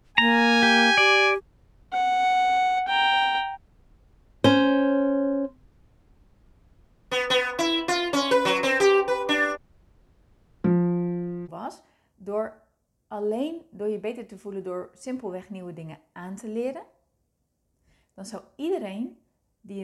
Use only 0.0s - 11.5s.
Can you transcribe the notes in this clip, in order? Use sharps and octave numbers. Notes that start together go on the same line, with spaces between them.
A#3 G#5 A#5
G4
G4 D5
F#5
G5 A#5
C#4 C5
B3
B3
E4
F4
C#4
B4
F#3
C4
G4
B4
D4
F3